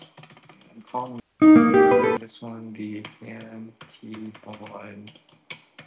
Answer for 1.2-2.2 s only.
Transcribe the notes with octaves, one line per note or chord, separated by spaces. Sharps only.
D#4
A#3
G4
B4
A4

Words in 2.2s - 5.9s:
this one the Cantillon